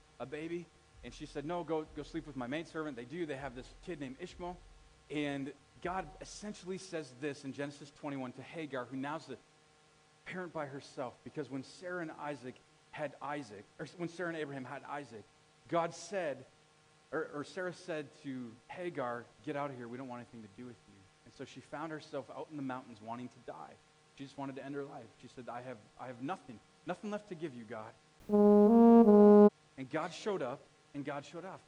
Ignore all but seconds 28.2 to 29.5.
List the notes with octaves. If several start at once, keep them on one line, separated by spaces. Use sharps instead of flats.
G#3
A#3
G#3